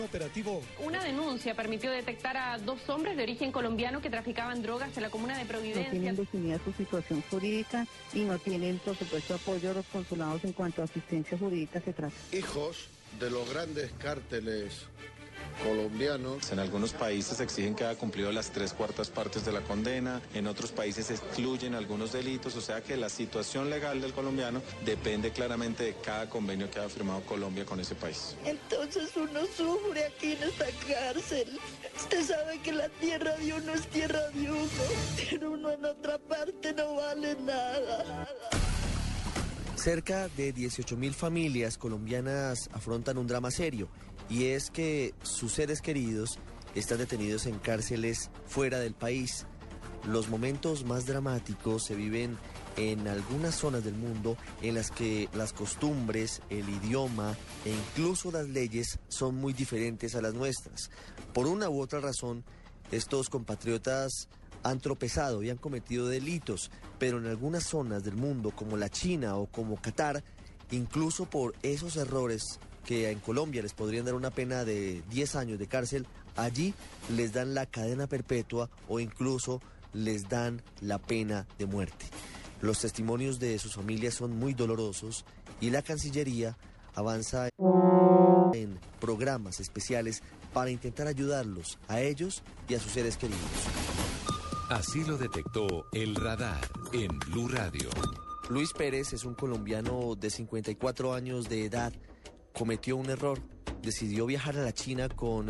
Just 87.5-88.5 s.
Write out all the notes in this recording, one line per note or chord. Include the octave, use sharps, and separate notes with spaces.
F3 F#3